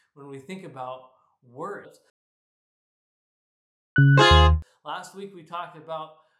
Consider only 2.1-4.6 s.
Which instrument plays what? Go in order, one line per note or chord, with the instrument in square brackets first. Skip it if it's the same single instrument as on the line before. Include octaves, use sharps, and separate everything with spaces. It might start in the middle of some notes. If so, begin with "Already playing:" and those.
[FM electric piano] C#3 F#6
[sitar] F4 G#4 C5
[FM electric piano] D#2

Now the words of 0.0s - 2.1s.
when we think about worry?